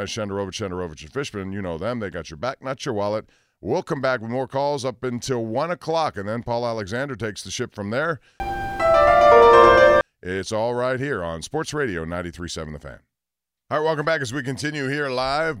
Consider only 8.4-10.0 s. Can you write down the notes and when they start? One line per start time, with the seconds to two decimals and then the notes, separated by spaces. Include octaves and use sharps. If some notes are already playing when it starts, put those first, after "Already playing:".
Already playing: G5
8.80 E5
8.94 D5
9.07 F5
9.21 D5
9.31 A#4
9.42 D5
9.53 C5
9.63 C5
9.77 D5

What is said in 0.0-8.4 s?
It's Shenderovich, Shenderovich, and Fishman. You know them. They got your back, not your wallet. We'll come back with more calls up until 1 o'clock, and then Paul Alexander takes the ship from there.